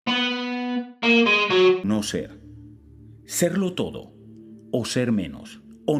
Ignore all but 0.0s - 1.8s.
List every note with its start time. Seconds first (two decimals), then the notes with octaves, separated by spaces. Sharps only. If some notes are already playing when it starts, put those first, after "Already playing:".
0.07 B3
1.03 A#3
1.26 G#3
1.50 F#3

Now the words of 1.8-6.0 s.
no ser. Serlo todo o ser menos o